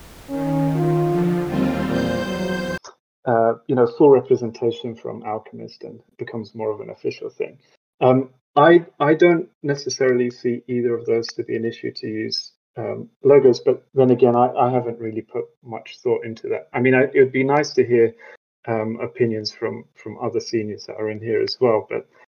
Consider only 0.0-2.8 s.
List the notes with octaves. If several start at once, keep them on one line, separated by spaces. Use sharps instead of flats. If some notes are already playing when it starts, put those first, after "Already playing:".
D#3 C#4
F4
D3 F3
D#2 G3 C4 F4
E2 A#2 C5 G6
F#3